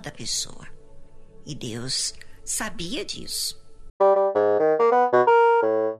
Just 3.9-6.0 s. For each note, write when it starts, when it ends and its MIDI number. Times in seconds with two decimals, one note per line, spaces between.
4.00 4.14 55
4.16 4.28 55
4.35 4.58 44
4.59 4.74 51
4.79 4.87 58
4.92 5.05 59
5.12 5.21 47
5.27 5.61 70
5.62 5.89 45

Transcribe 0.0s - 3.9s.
da pessoa. E Deus sabia disso.